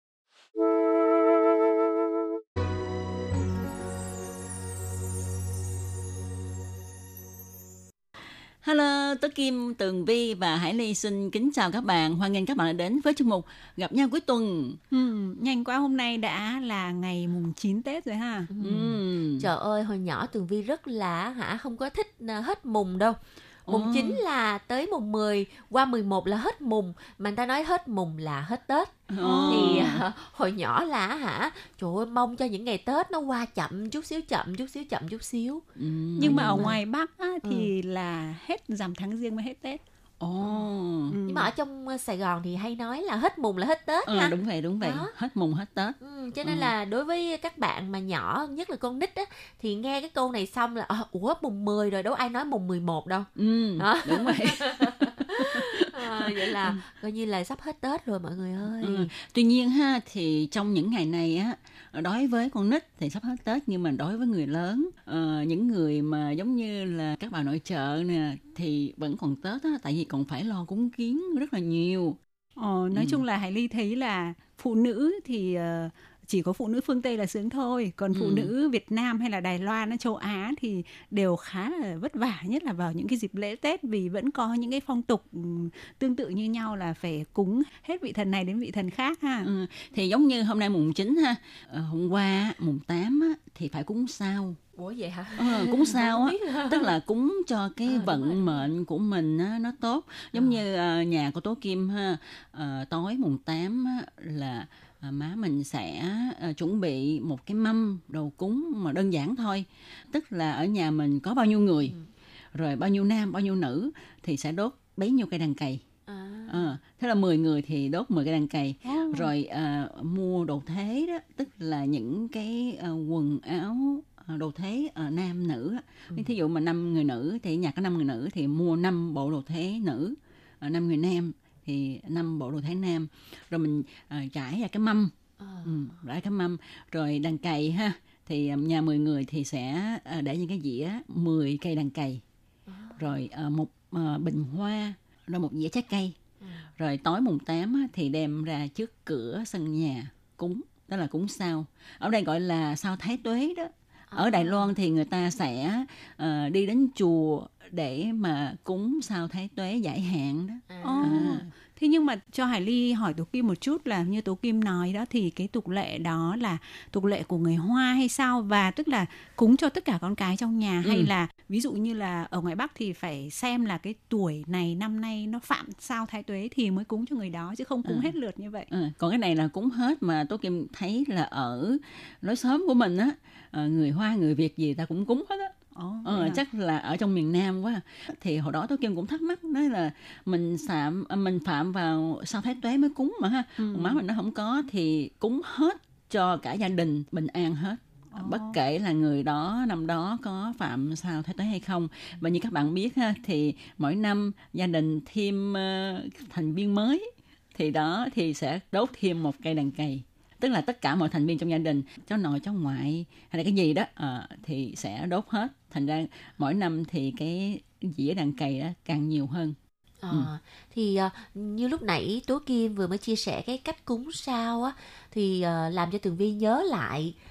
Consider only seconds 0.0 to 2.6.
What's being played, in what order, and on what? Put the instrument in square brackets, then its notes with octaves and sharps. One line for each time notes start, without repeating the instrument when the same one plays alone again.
[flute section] E4 A4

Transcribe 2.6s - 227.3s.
Tố Kim, Tường Vi và Hải Ly xin kính chào các bạn. Hoan nghênh các bạn đã đến với chương mục Gặp nhau cuối tuần. Ừ, nhanh quá hôm nay đã là ngày mùng 9 Tết rồi ha. Ừ. Trời ơi, hồi nhỏ Tường Vi rất là hả không có thích à, hết mùng đâu. Mùng Ồ. 9 là tới mùng 10, qua 11 là hết mùng, mà người ta nói hết mùng là hết Tết. Ồ. Thì à, hồi nhỏ là hả, trời ơi mong cho những ngày Tết nó qua chậm chút xíu chậm chút xíu chậm chút xíu. Ừ. Nhưng mà ở ngoài Bắc á, thì là hết rằm tháng riêng mới hết Tết. Ồ. Ừ. Nhưng mà ở trong à, Sài Gòn thì hay nói là hết mùng là hết Tết Ờ, ha. đúng vậy, đúng vậy. Đó. Hết mùng, hết Tết. Ừ, cho nên Ừ. là đối với các bạn mà nhỏ nhất là con nít á thì nghe cái câu này xong là à, ủa mùng 10 rồi đâu ai nói mùng 11 đâu Ừ, Đó. đúng vậy. à, vậy là coi như là sắp hết Tết rồi mọi người ơi Ừ. Tuy nhiên ha thì trong những ngày này á đối với con nít thì sắp hết Tết nhưng mà đối với người lớn ờ, những người mà giống như là các bà nội trợ nè thì vẫn còn Tết á tại vì còn phải lo cúng kiến rất là nhiều. Ờ, nói Ừ. chung là Hải Ly thấy là phụ nữ thì ờ, chỉ có phụ nữ phương Tây là sướng thôi, còn phụ Ừ. nữ Việt Nam hay là Đài Loan, hay châu Á thì đều khá là vất vả nhất là vào những cái dịp lễ Tết vì vẫn có những cái phong tục ừ, tương tự như nhau là phải cúng hết vị thần này đến vị thần khác ha. Ừ, thì giống như hôm nay mùng 9 ha, ờ, hôm qua mùng 8 á, thì phải cúng sao. ủa vậy hả Ờ, cúng sao á tức là cúng cho cái rồi. vận mệnh của mình á, nó tốt giống như ờ, nhà của tố kim ha ờ, tối mùng 8 á, là ờ, má mình sẽ ờ, chuẩn bị một cái mâm đồ cúng mà đơn giản thôi tức là ở nhà mình có bao nhiêu người rồi bao nhiêu nam bao nhiêu nữ thì sẽ đốt bấy nhiêu cây đàn cày à, Ờ, thế là 10 người thì đốt 10 cây đàn cày Ồ. rồi à, mua đồ thế đó tức là những cái à, quần áo à, đồ thế à, nam nữ. Ừ. thí dụ mà năm người nữ thì nhà có năm người nữ thì mua năm bộ đồ thế nữ à, năm người nam thì năm bộ đồ thế nam. Rồi mình à, trải ra cái mâm. À. ừ, trải cái mâm. Rồi đàn cày ha. Thì à, nhà 10 người thì sẽ à, để những cái dĩa 10 cây đàn cày. Rồi à, một à, bình hoa rồi một dĩa trái cây. Rồi tối mùng 8 á, thì đem ra trước cửa sân nhà cúng đó là cúng sao. Ở đây gọi là sao thái tuế đó. Ở Đài Loan thì người ta sẽ ờ, đi đến chùa để mà cúng sao thái tuế giải hạn đó Ồ, À. Thế nhưng mà cho Hải Ly hỏi Tú Kim một chút là như Tú Kim nói đó thì cái tục lệ đó là tục lệ của người Hoa hay sao và tức là cúng cho tất cả con cái trong nhà hay Ừ. là ví dụ như là ở ngoài Bắc thì phải xem là cái tuổi này năm nay nó phạm sao thái tuế thì mới cúng cho người đó chứ không cúng Ừ. hết lượt như vậy. Ờ, còn cái này là cúng hết mà Tố Kim thấy là ở lối xóm của mình á ờ, người Hoa người Việt gì ta cũng cúng hết á Ồ, Ờ, à? chắc là ở trong miền Nam quá. Thì hồi đó tôi kim cũng thắc mắc nói là mình phạm à, mình phạm vào sao thái tuế mới cúng mà ha? Ừ. má mình nó không có thì cúng hết cho cả gia đình bình an hết. Bất kể là người đó năm đó có phạm sao thái tuế hay không. Và như các bạn biết ha thì mỗi năm gia đình thêm ờ, thành viên mới. Thì đó thì sẽ đốt thêm một cây đàn cày tức là tất cả mọi thành viên trong gia đình cháu nội cháu ngoại hay là cái gì đó ờ, thì sẽ đốt hết thành ra mỗi năm thì cái dĩa đàn cày đó càng nhiều hơn Ờ, thì ờ, như lúc nãy Tố Kim vừa mới chia sẻ cái cách cúng sao á thì ờ, làm cho Tường Vi nhớ lại